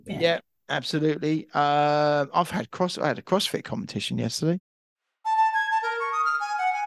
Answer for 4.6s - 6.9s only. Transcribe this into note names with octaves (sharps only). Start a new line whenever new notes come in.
A5
A5
G#6
A5
A#4
C#6
D#6
F6
G#5
F#5
G#5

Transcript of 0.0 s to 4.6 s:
Yeah, Yeah, absolutely. Uh, I've had cross. I had a CrossFit competition yesterday.